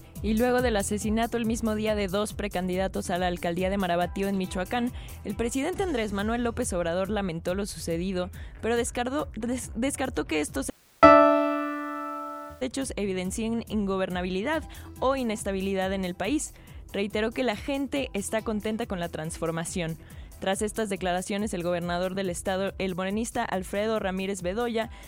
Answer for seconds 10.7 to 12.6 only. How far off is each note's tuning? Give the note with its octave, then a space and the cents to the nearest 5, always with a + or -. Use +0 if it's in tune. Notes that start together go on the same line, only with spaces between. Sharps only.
D4 +0 E5 +0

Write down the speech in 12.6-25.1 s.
hechos evidencien ingobernabilidad o inestabilidad en el país. Reiteró que la gente está contenta con la transformación. Tras estas declaraciones, el gobernador del estado, el morenista Alfredo Ramírez Bedoya,